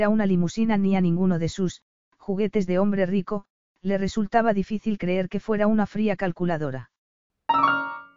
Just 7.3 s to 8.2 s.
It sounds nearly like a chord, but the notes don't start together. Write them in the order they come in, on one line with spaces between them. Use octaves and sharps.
A#5 E6 D6 C#6 F6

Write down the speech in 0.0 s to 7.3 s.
a una limusina ni a ninguno de sus juguetes de hombre rico, le resultaba difícil creer que fuera una fría calculadora.